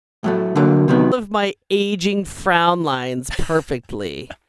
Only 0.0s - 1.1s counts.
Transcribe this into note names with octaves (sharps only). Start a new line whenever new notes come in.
A2 F#3 A3
D2 D3 F#3 A#3
C3 D#3 F#3 B3